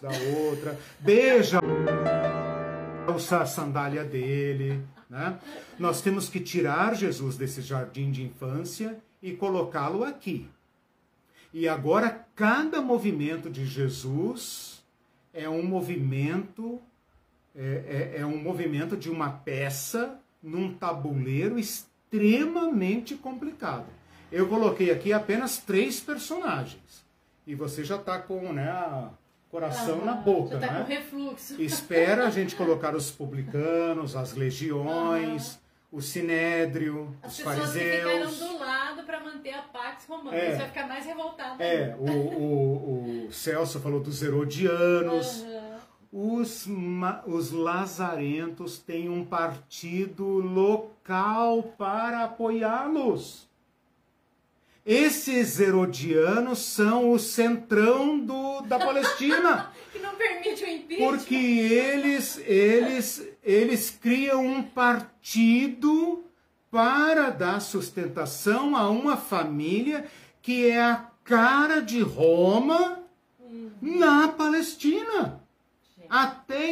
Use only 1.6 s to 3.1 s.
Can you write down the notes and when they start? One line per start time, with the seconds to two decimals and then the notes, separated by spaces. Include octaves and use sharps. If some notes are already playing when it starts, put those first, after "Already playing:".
Already playing: E2 C3 D#3 G#4
1.69 A#4
1.87 D5
2.06 E5
2.23 D5